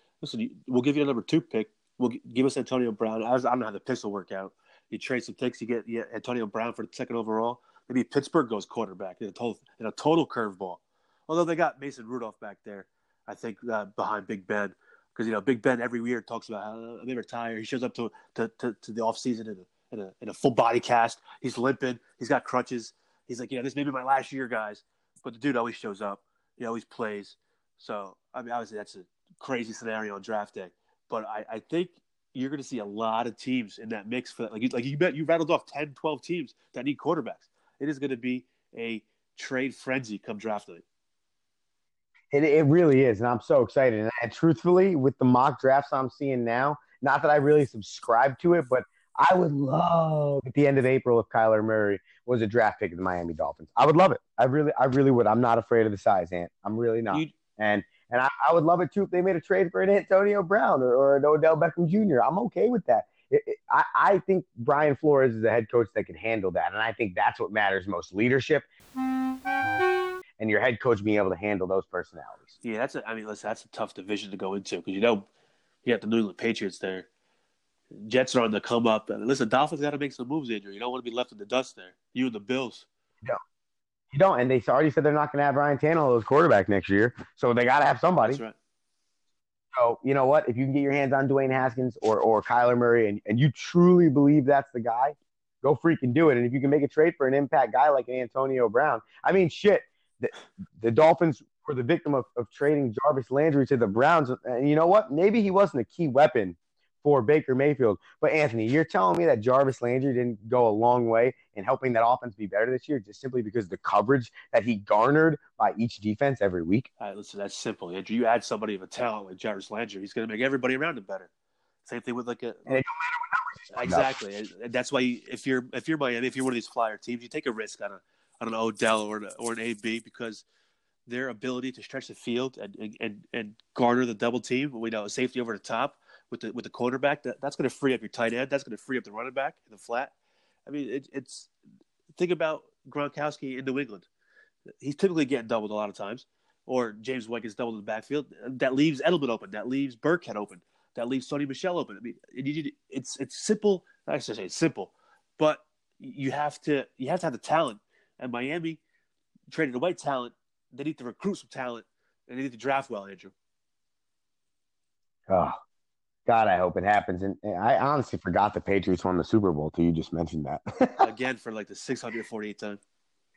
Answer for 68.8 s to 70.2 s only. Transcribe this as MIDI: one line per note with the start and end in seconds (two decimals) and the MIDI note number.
68.96 69.31 60
69.46 69.62 61
69.46 70.04 79
69.64 69.77 44
69.79 70.16 66